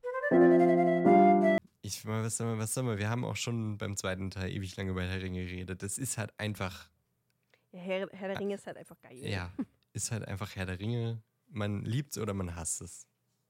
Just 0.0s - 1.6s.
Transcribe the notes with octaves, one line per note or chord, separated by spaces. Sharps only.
B4
C5
D5
F3 C4 F4 E5
D5
E5
F5
E5
F5
E5
G3 D4 F4 F5
E5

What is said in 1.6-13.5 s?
Ich, was soll man, was soll man? Wir haben auch schon beim zweiten Teil ewig lange über Herr der Ringe geredet. Das ist halt einfach, Ja, Herr, Herr der Ringe ist halt einfach geil. ja, ist halt einfach Herr der Ringe. Man liebt es oder man hasst es.